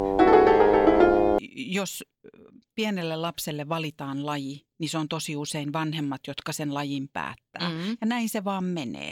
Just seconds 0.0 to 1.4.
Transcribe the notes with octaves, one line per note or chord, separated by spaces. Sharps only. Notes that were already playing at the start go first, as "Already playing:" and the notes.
Already playing: G2
E4 F#4
A4
F#4 G#4
G#2 G4 A4
G#4 A#4
G4 A4
E4
F4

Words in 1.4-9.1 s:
jos pienelle lapselle valitaan laji, niin se on tosi usein vanhemmat, jotka sen lajin päättää. Mm. Ja näin se vaan menee.